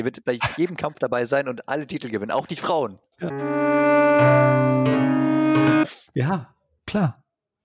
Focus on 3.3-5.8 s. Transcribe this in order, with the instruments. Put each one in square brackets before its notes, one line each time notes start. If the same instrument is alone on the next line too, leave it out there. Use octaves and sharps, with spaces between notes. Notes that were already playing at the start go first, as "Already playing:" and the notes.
Already playing: [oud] C#3
[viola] D4
[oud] C3
D3
[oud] C#3 [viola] D#4
[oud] C#3
D3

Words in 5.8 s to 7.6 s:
Ja, klar.